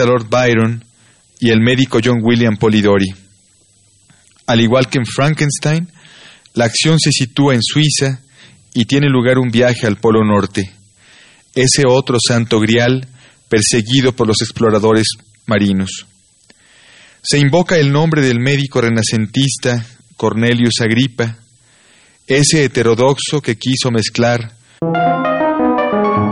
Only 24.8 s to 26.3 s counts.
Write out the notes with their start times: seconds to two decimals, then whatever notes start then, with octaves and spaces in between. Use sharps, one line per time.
24.82 E3
24.95 F5
25.06 C4
25.25 D#5
25.40 D#4
25.59 B3
25.78 D5
25.93 G#3
26.04 C#6
26.17 G#2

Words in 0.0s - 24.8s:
Lord Byron y el médico John William Polidori. Al igual que en Frankenstein, la acción se sitúa en Suiza y tiene lugar un viaje al Polo Norte ese otro santo grial perseguido por los exploradores marinos. Se invoca el nombre del médico renacentista Cornelius Agripa, ese heterodoxo que quiso mezclar